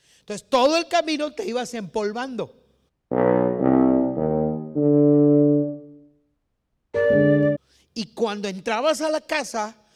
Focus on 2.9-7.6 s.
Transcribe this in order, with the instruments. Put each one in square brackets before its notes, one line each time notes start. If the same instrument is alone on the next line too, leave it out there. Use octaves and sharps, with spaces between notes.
[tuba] B1
C2
D#2
D3
[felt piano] A#4 [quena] D5
[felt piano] D3 G#3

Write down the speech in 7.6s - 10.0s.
Y cuando entrabas a la casa,